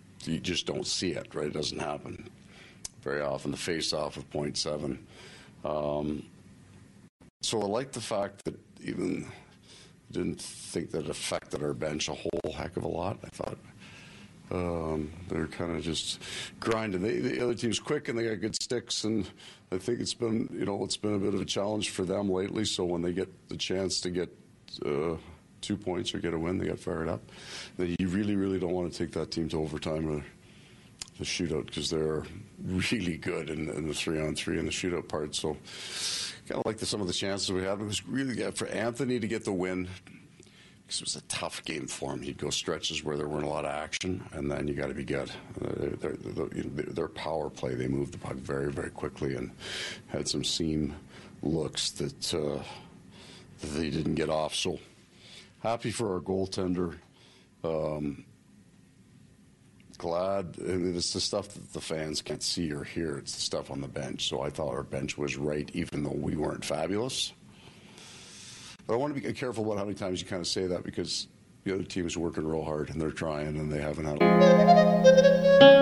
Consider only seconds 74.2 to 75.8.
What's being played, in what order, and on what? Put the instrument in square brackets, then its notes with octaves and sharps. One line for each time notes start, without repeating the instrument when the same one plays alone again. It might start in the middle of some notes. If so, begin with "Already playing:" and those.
Already playing: [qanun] F3 G#3 C4
[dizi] C#5
C5
D#5
F5
D#5
C5
C5
C#5
C#5
[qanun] C#4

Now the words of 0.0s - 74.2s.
you just don't see it. Right, it doesn't happen very often. The face off of point seven. Um, so I like the fact that even didn't think that affected our bench a whole heck of a lot. I thought um, they're kind of just grinding. They, the other team's quick and they got good sticks, and I think it's been you know it's been a bit of a challenge for them lately. So when they get the chance to get uh, two points or get a win, they get fired up. Then you really really don't want to take that team to overtime or the shootout because they're really good in, in, the three on three and the shootout part. So kind of like the, some of the chances we had. It was really good for Anthony to get the win it was a tough game for him. He'd go stretches where there weren't a lot of action, and then you got to be good. Their, their power play, they moved the puck very, very quickly and had some seam looks that, uh, that they didn't get off. So happy for our goaltender. Um, glad. And it's the stuff that the fans can't see or hear. It's the stuff on the bench. So I thought our bench was right, even though we weren't fabulous. But I want to be careful about how many times you kind of say that because the other team is working real hard and they're trying and they haven't had a